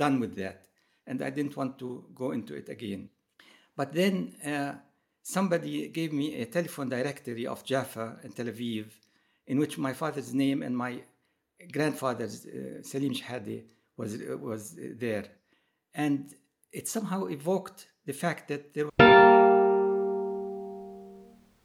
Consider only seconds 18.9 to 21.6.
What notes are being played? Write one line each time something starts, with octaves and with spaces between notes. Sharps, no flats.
G3 A#3 F5 A5